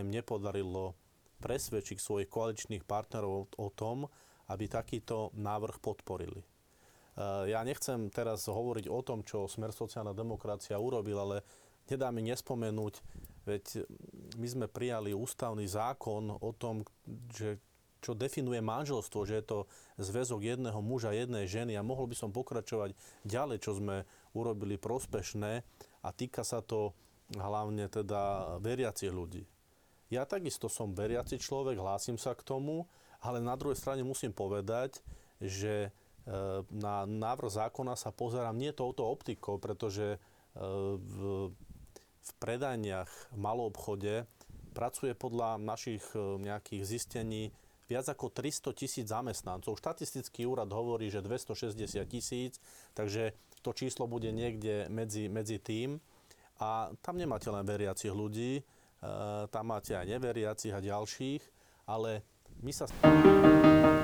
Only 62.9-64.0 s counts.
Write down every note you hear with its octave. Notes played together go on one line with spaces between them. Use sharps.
D#2 D3 D#3 D#4
G3 G4
D#3 D#4
D#3 D#4
D#3 D#4